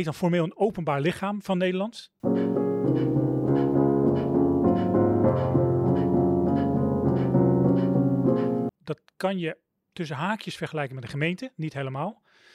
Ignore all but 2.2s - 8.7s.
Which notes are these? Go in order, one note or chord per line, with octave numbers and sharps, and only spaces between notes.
A#2 F#3 C#4 G#4
A#2 F#3 C#4 G#4
C#2 C3 D#3
C#2 C3 D#3
C#2 C#3 G#3
C#2 C#3 G#3
F#1 F2 C#3
F#1 F2 C#3
A#1 G#2 F#3 C4 F4
A#1 G#2 F#3 C4 F4
F2 C3 F3 C4
F2 C3 F3 C4
F2 C#3 F#3
F2 C#3 F#3
F1 D#2 C#3 G#3
F1 D#2 C#3 G#3
C#2 C3 F#3
C#2 C3 F#3
C3 F#3 C#4
C3 F#3 C#4
A#2 F3 C4 F4 G#4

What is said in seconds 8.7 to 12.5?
Dat kan je tussen haakjes vergelijken met een gemeente, niet helemaal.